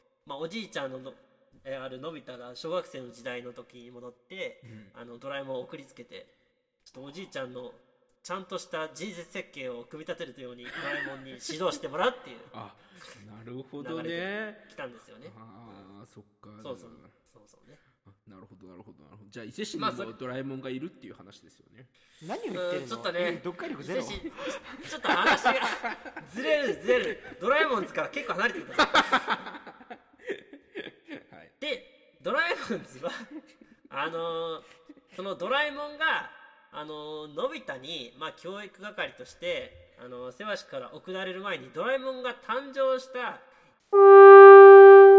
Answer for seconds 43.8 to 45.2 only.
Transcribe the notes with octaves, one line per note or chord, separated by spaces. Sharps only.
G4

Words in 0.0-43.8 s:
まあ、おじいちゃんののえーあるのび太が小学生の時代の時に戻って、あのドラえもんを送りつけてちょっとおじいちゃんのちゃんとした人生設計を組み立てるというようにドラえもんに指導してもらうっていう あなるほどね。で来たんですよね。ああそっか。そうそうそうそうね。あなるほどなるほどなるほど。じゃあ伊勢市にもドラえもんがいるっていう話ですよね、何を言ってるちょっとね読解力ゼロ？ちょっと話がずれるずれる。ドラえもんズから結構離れてくる はい。でドラえもんズはあのーそのドラえもんがあのーのび太に、まあ、教育係としてあのーせわしから送られる前にドラえもんが誕生した